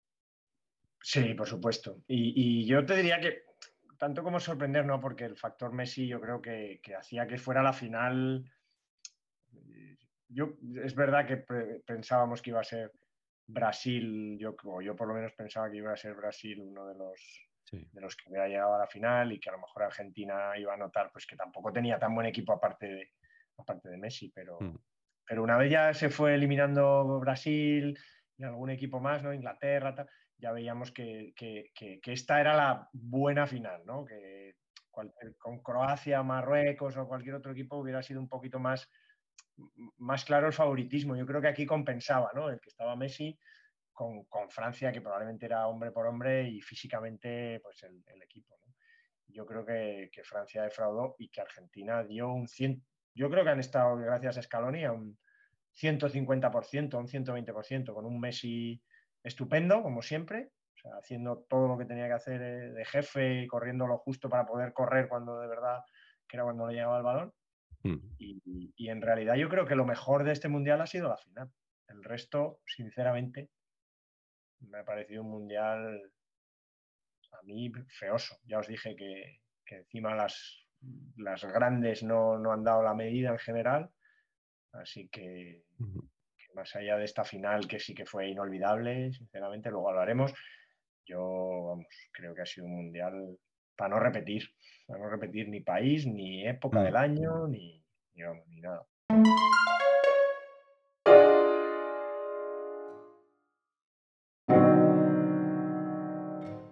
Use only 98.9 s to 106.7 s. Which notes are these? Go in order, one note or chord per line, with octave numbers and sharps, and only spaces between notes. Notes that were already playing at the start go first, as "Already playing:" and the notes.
A3
B5
C6
F6
F5
C#5
C#5
D4 F4 F#4 G#4 D5 D#5
B2 D3 D#3 F#3 C4 F#4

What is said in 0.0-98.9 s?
Sí, por supuesto. Y, yo te diría que tanto como sorprender, no, porque el factor Messi yo creo que, hacía que fuera la final. Yo, es verdad que pensábamos que iba a ser Brasil, yo, yo por lo menos pensaba que iba a ser Brasil uno de los, de los que hubiera llegado a la final y que a lo mejor Argentina iba a notar pues, que tampoco tenía tan buen equipo aparte de, aparte de Messi, pero, mm. pero una vez ya se fue eliminando Brasil y algún equipo más, ¿no? Inglaterra, tal, ya veíamos que, esta era la buena final, ¿no? Que con Croacia, Marruecos o cualquier otro equipo hubiera sido un poquito más, más claro el favoritismo. Yo creo que aquí compensaba, ¿no? El que estaba Messi con, Francia, que probablemente era hombre por hombre y físicamente, pues el, equipo, Yo creo que, Francia defraudó y que Argentina dio un 100. Yo creo que han estado, gracias a Scaloni, a un 150%, un 120%, con un Messi estupendo, como siempre, o sea, haciendo todo lo que tenía que hacer eh, de jefe y corriendo lo justo para poder correr cuando de verdad, que era cuando le llegaba el balón. Hmm. Y, en realidad yo creo que lo mejor de este mundial ha sido la final. El resto, sinceramente, me ha parecido un mundial a mí feoso. Ya os dije que, encima las, las grandes no, no, han dado la medida en general. Así que, más allá de esta final que sí que fue inolvidable, sinceramente, luego hablaremos, yo vamos, creo que ha sido un mundial para no repetir, para no repetir ni país, ni época mm. del año, ni, ni, nada.